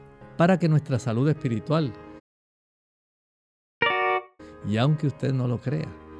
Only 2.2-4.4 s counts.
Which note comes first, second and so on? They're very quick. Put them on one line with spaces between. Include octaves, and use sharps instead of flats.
A#4 D5 F#4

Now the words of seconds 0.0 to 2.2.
para que nuestra salud espiritual,